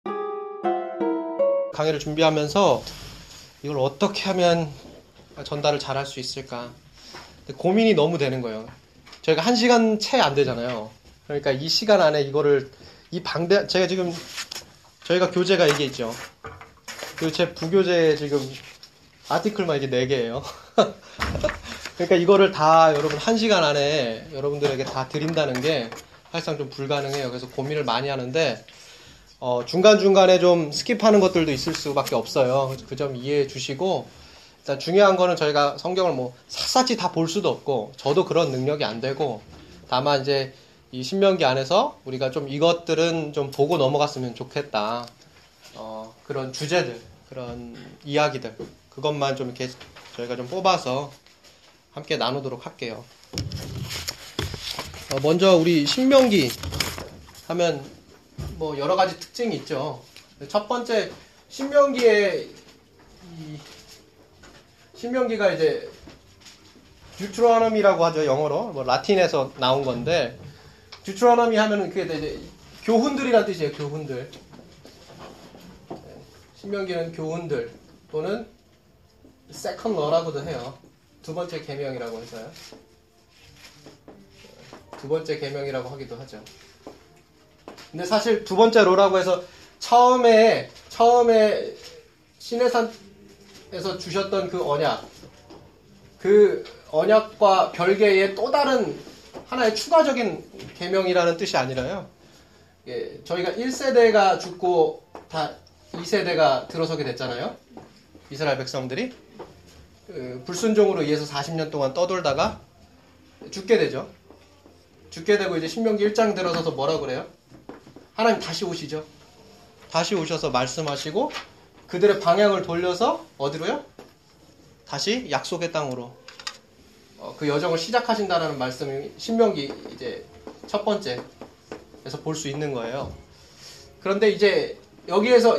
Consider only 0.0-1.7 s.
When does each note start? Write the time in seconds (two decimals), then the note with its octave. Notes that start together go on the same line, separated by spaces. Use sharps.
0.06 G4 G#4
0.63 F4 C5 E5 F#5
1.00 E4 A#4
1.39 C#5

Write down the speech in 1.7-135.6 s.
강의를 준비하면서 이걸 어떻게 하면 전달을 잘할수 있을까. 고민이 너무 되는 거예요. 저희가 한 시간 채안 되잖아요. 그러니까 이 시간 안에 이거를 이 방대 제가 지금 저희가 교재가 이게 있죠. 그리고 제 부교재 지금 아티클만 이게 4 개예요. 그러니까 이거를 다 여러분 한 시간 안에 여러분들에게 다 드린다는 게 사실상 좀 불가능해요. 그래서 고민을 많이 하는데 어, 중간중간에 좀 skip하는 것들도 있을 수밖에 없어요. 그점 이해해 주시고, 일단 중요한 거는 저희가 성경을 뭐 샅샅이 다볼 수도 없고, 저도 그런 능력이 안 되고, 다만 이제 이 신명기 안에서 우리가 좀 이것들은 좀 보고 넘어갔으면 좋겠다. 어, 그런 주제들, 그런 이야기들, 그것만 좀 이렇게 저희가 좀 뽑아서 함께 나누도록 할게요. 어, 먼저 우리 신명기 하면 뭐 여러 가지 특징이 있죠. 첫 번째 신명기에 신명기가 이제 Deuteronomy라고 하죠 영어로 뭐 라틴에서 나온 건데 Deuteronomy 하면은 그게 이제 교훈들이란 뜻이에요 교훈들. 신명기는 교훈들 또는 second law라고도 해요. 두 번째 계명이라고 해서요. 두 번째 계명이라고 하기도 하죠. 근데 사실 두 번째 로라고 해서 처음에 처음에 신해산에서 주셨던 그 언약 그 언약과 별개의 또 다른 하나의 추가적인 계명이라는 뜻이 아니라요. 예, 저희가 1세대가 죽고 다 2세대가 들어서게 됐잖아요. 이스라엘 백성들이 그 불순종으로 의해서 40년 동안 떠돌다가 죽게 되죠. 죽게 되고 이제 신명기 1장 들어서서 뭐라 그래요? 하나님 다시 오시죠. 다시 오셔서 말씀하시고 그들의 방향을 돌려서 어디로요? 다시 약속의 땅으로 어, 그 여정을 시작하신다는 말씀이 신명기 이제 첫 번째에서 볼수 있는 거예요. 그런데 이제 여기에서